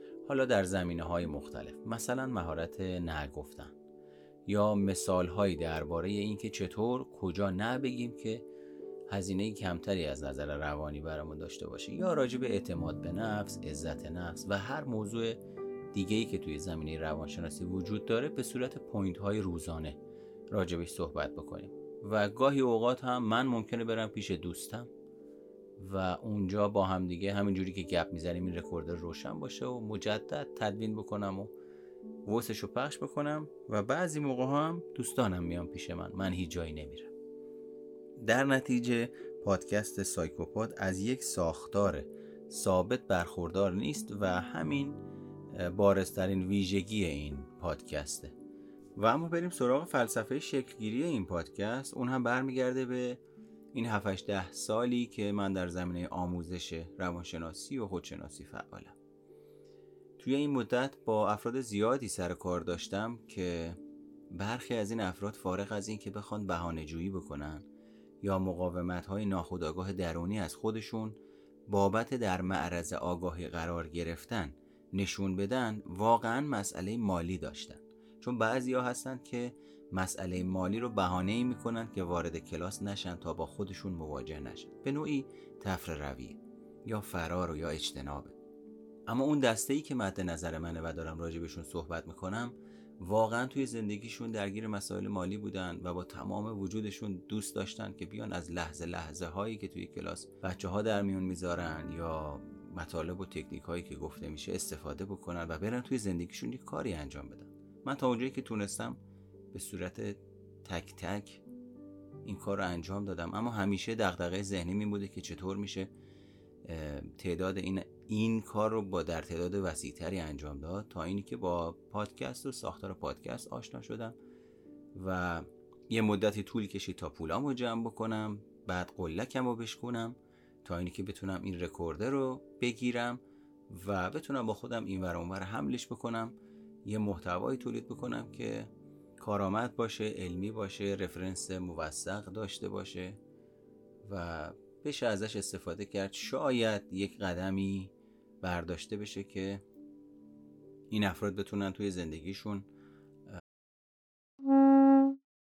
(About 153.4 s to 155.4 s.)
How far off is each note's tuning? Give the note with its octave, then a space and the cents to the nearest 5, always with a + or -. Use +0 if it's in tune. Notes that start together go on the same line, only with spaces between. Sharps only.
C#4 -35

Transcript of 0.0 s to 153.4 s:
حالا در زمینه های مختلف مثلا مهارت نگفتن. یا مثال هایی درباره اینکه چطور کجا نه بگیم که هزینه کمتری از نظر روانی برامون داشته باشه. یا راجع به اعتماد به نفس، عزت نفس و هر موضوع دیگه ای که توی زمینه روانشناسی وجود داره به صورت point های روزانه راجبش صحبت بکنیم. و گاهی اوقات هم من ممکنه برم پیش دوستم و اونجا با هم دیگه همینجوری که گپ می‌زنیم این recorder روشن باشه و مجدد تدوین بکنم و وسش رو پخش بکنم و بعضی موقع هم دوستانم میان پیش من. من هیچ جایی نمیرم. در نتیجه پادکست سایکوپاد از یک ساختار ثابت برخوردار نیست و همین بارسترین ویژگی این پادکسته. و اما بریم سراغ فلسفه شکلگیری این پادکست. اون هم برمیگرده به این 7 ده سالی که من در زمینه آموزش روانشناسی و خودشناسی فعالم. توی این مدت با افراد زیادی سر کار داشتم که برخی از این افراد فارغ از این که بخوان بهانه جویی بکنن یا مقاومت های ناخودآگاه درونی از خودشون بابت در معرض آگاهی قرار گرفتن نشون بدن واقعا مسئله مالی داشتن. چون بعضی ها هستن که مسئله مالی رو بهانه ای می‌کنن که وارد کلاس نشن تا با خودشون مواجه نشن. به نوعی تفر رویه یا فرار و یا اجتنابه. اما اون دسته ای که مد نظر منه و دارم راجبشون صحبت می‌کنم واقعا توی زندگیشون درگیر مسائل مالی بودن و با تمام وجودشون دوست داشتن که بیان از لحظه لحظه هایی که توی کلاس بچه ها در میون می‌ذارن یا مطالب و تکنیک هایی که گفته میشه استفاده بکنن و برن توی زندگیشون یک کاری انجام بدن. من تا اونجایی که تونستم به صورت تک تک این کار رو انجام دادم. اما همیشه دغدغه ذهنی می بوده که چطور میشه تعداد این این کار رو با در تعداد وسیعتری انجام داد تا اینی که با پادکست و ساختار پادکست آشنا شدم و یه مدتی طول کشید تا پولامو جمع بکنم بعد قلکم رو بشکنم تا اینی که بتونم این رکورده رو بگیرم و بتونم با خودم این ور اونور حملش بکنم. یه محتوایی تولید بکنم که کارآمد باشه علمی باشه رفرنس موثق داشته باشه و بشه ازش استفاده کرد. شاید یک قدمی برداشته بشه که این افراد بتونن توی زندگیشون